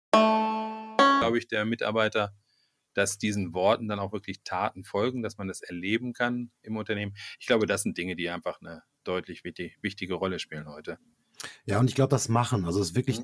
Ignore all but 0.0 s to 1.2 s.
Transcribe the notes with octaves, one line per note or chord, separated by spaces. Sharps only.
A3
C#4